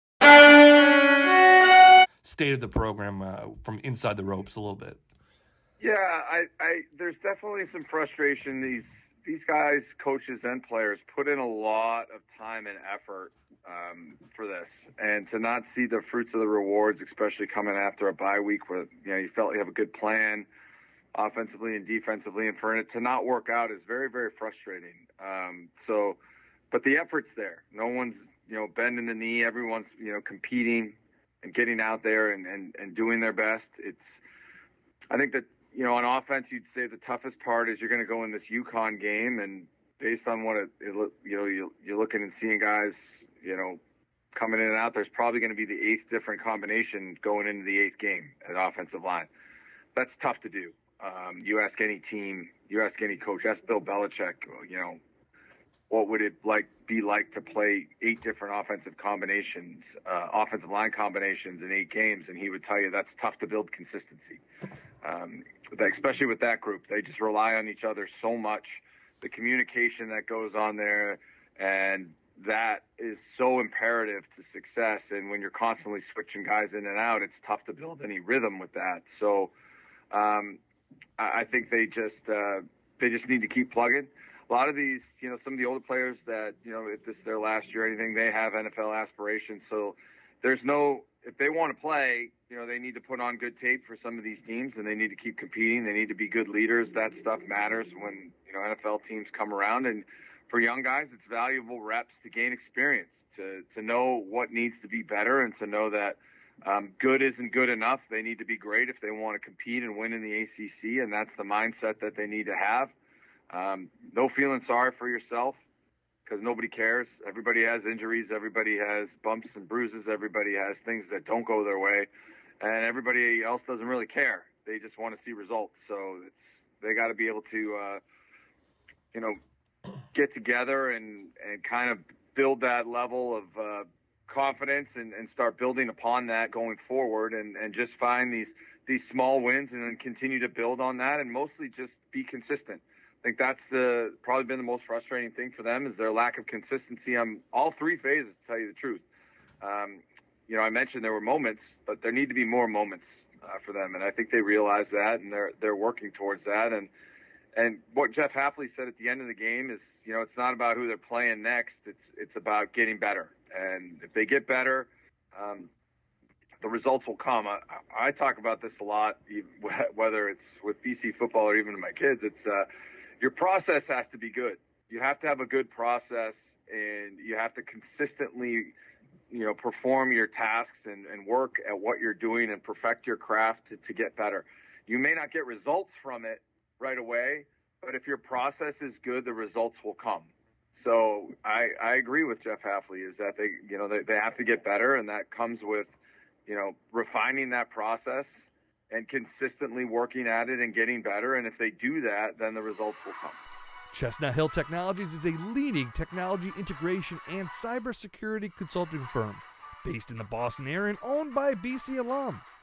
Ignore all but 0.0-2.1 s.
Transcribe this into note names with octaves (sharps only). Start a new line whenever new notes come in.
D4
C#4
F#4
F#5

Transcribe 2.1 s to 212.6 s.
state of the program uh, from inside the ropes a little bit. Yeah, I, I there's definitely some frustration. These these guys, coaches and players, put in a lot of time and effort um, for this, and to not see the fruits of the rewards, especially coming after a bye week where you know you felt you have a good plan offensively and defensively, and for it to not work out is very, very frustrating. Um, so, but the effort's there. No one's, you know, bending the knee. Everyone's, you know, competing and getting out there and, and, and doing their best. It's, I think that, you know, on offense, you'd say the toughest part is you're going to go in this UConn game and based on what it, it you know, you, you're looking and seeing guys, you know, coming in and out, there's probably going to be the eighth different combination going into the eighth game at offensive line. That's tough to do. Um, you ask any team, you ask any coach, ask Bill Belichick, you know, what would it like be like to play eight different offensive combinations, uh, offensive line combinations in eight games, and he would tell you that's tough to build consistency. Um, especially with that group, they just rely on each other so much. The communication that goes on there, and that is so imperative to success. And when you're constantly switching guys in and out, it's tough to build any rhythm with that. So. Um, I think they just uh, they just need to keep plugging. A lot of these, you know, some of the older players that you know, if this is their last year or anything, they have NFL aspirations. So there's no if they want to play, you know, they need to put on good tape for some of these teams, and they need to keep competing. They need to be good leaders. That stuff matters when you know NFL teams come around. And for young guys, it's valuable reps to gain experience, to to know what needs to be better, and to know that um, good isn't good enough. They need to be great if they want to compete and win in the ACC, and that's the mindset that they need to have. Um, no feeling sorry for yourself because nobody cares. Everybody has injuries. Everybody has bumps and bruises. Everybody has things that don't go their way, and everybody else doesn't really care. They just want to see results. So it's they got to be able to, uh, you know, get together and and kind of build that level of uh, confidence and, and start building upon that going forward and, and just find these these small wins and then continue to build on that and mostly just be consistent. I think that's the probably been the most frustrating thing for them is their lack of consistency on all three phases. To tell you the truth, um, you know, I mentioned there were moments, but there need to be more moments uh, for them, and I think they realize that, and they're they're working towards that. And and what Jeff Hafley said at the end of the game is, you know, it's not about who they're playing next; it's it's about getting better. And if they get better, um, the results will come. I, I talk about this a lot, whether it's with BC football or even to my kids. It's uh, your process has to be good. You have to have a good process, and you have to consistently, you know, perform your tasks and, and work at what you're doing and perfect your craft to, to get better. You may not get results from it right away, but if your process is good, the results will come. So I, I agree with Jeff Hafley is that they, you know, they, they have to get better, and that comes with, you know, refining that process and consistently working at it and getting better. And if they do that, then the results will come. Chestnut Hill Technologies is a leading technology integration and cybersecurity consulting firm based in the Boston area and owned by BC alum.